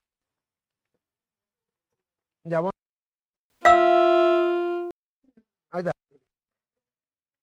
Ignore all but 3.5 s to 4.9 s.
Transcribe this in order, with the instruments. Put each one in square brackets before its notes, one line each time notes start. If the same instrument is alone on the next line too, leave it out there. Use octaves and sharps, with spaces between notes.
[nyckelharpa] F4 [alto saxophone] E5 [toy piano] F5 E6